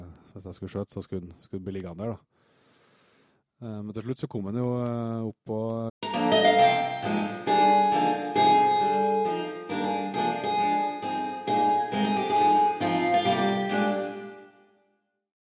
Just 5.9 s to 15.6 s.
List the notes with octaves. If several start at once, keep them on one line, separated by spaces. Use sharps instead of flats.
A#5
D3 F3 A#3
D#5
F5
C3 F3 C4 G5
A#2 F3 G#3 D#4
D#3 G3 D4 G#4
D3 F3 A#3 D#4
C3 F3 C4 D#4 G#4
D3 G3 C4
F3 C4 D#4
D#3 G3 A#3 D4 A#4
G#4
C3 F3 A#3 D4 G#4
G#4
F3 G#3 D4
F3 C4 D#4 G#4
A#2 G#3 D#4 G#4
C3 D#3 G#3 C4 D#4 A#4
G#4
G4
G#4
F3 G#3 D#4
F3 C4 D#4 F4
F4
C3 G3 A#3 G4
A#2 G#3 D4